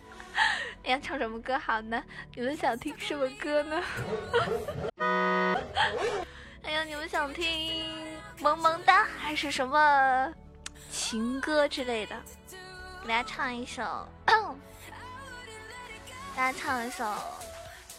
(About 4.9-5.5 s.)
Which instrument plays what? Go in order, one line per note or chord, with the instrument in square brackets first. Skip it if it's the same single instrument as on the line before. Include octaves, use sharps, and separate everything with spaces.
[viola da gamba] F#3 [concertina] B4 D#5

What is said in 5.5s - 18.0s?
哎呀，你们想听萌萌哒还是什么情歌之类的？给大家唱一首，大家唱一首